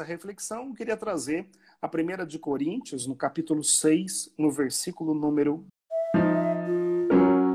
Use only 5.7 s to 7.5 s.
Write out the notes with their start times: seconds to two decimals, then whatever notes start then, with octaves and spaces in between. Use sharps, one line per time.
5.91 E5
6.14 F3 D#4
6.66 F4
7.10 F#3 C#4 A#4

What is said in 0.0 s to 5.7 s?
reflexão, eu queria trazer a primeira de Coríntios, no capítulo 6, no versículo número